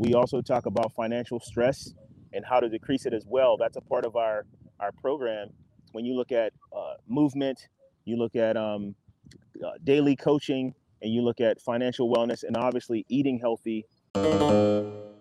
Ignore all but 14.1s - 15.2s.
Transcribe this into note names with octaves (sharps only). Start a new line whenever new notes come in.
G2
D#3
G2
D3
G#2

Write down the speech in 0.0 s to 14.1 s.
We also talk about financial stress and how to decrease it as well. That's a part of our our program. When you look at uh, movement, you look at um, uh, daily coaching, and you look at financial wellness, and obviously eating healthy,